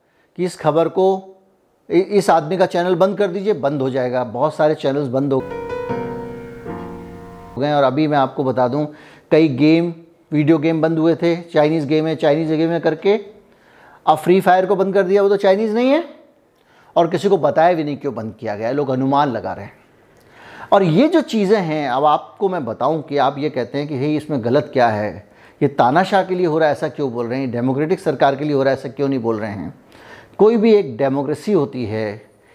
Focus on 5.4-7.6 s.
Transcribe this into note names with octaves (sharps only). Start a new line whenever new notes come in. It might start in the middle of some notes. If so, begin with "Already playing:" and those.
Already playing: F#2 C#3 F#3 B4
A#4
B4
C#2 B2 F#3 B3 A#4
F#2 F3 A#3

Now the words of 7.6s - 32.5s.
गए हैं, और अभी मैं आपको बता दूँ, कई गेम, वीडियो गेम बंद हुए थे, चाइनीज़ गेम है, चाइनीज़ गेम है करके। अब फ्री फायर को बंद कर दिया, वो तो चाइनीज़ नहीं है। और किसी को बताया भी नहीं क्यों बंद किया गया लोग अनुमान लगा रहे हैं। और ये जो चीज़ें हैं, अब आपको मैं बताऊँ कि आप ये कहते हैं कि, हे, इसमें गलत क्या है? ये तानाशाह के लिए हो रहा है, ऐसा क्यों बोल रहे हैं? डेमोक्रेटिक सरकार के लिए हो रहा है, ऐसा क्यों नहीं बोल रहे हैं? कोई भी एक डेमोक्रेसी होती है,